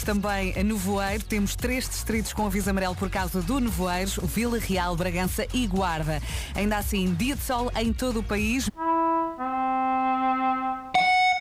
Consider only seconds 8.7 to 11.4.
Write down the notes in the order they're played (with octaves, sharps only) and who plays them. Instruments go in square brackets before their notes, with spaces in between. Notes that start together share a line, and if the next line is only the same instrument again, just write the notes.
[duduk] E4
C4
[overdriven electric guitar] F#5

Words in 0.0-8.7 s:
também a nevoeiro. Temos três distritos com aviso amarelo por causa do nevoeiro. Vila Real, Bragança e Guarda. Ainda assim, dia de sol em todo o país,